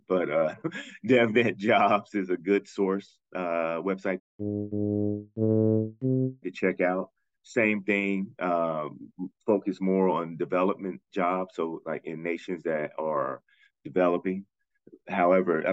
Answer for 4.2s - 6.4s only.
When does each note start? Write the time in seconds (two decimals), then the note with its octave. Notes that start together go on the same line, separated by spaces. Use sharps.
4.39 G#2
4.71 G#2
5.37 A2
6.02 C3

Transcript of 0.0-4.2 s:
But uh, DevNet Jobs is a good source uh, website